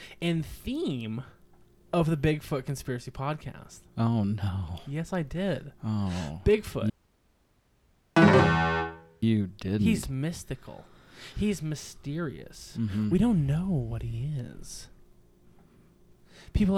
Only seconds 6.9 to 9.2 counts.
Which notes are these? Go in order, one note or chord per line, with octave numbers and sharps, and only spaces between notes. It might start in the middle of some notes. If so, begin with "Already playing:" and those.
E3
G#2
G2
C3
E2